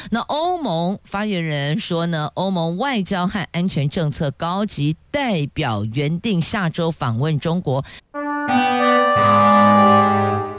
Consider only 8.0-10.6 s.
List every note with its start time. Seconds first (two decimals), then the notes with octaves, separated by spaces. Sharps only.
8.14 D4
8.49 B3 G5
8.80 D5
9.16 G#2 B3
9.77 G4